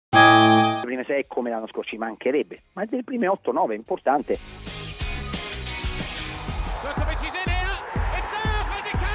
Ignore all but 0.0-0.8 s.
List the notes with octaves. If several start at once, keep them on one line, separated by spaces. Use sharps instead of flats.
A2 D#5 G5 G#5 D6 G#6